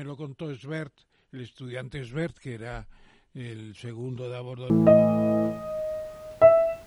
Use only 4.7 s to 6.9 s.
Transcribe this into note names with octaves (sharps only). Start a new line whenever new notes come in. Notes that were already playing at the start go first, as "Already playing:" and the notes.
Already playing: A2 E3
D#5
E5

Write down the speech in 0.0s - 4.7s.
lo contó Svert, el estudiante Svert, que era el segundo de a bordo